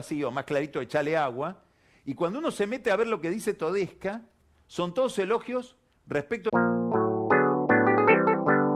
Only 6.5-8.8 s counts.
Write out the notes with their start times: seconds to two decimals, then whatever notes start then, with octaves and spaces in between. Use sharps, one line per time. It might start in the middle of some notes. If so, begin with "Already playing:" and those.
6.53 A#2 F3 A#3
6.92 A2 F#3 A3
7.30 D3 F#3 B3 D4 G#4
7.69 A2 F#3 B3 D4
7.87 G4
7.98 G#4
8.08 E3 G3 C4 A4
8.27 A4
8.46 D3 G3 B3 D4